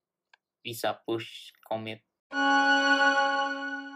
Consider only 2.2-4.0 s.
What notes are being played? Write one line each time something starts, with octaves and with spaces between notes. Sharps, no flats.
C#4 F#6